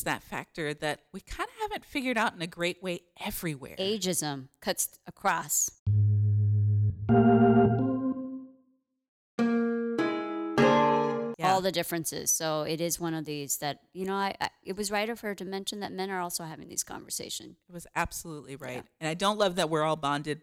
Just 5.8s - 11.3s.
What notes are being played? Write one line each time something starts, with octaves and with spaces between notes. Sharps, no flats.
G#2
A#2 A3 A#3 G4 F5
C4
A#3
G#3 E4
D3 A#3 G#4 A#4 C5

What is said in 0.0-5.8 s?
that factor that we kind of haven't figured out in a great way everywhere. Ageism cuts across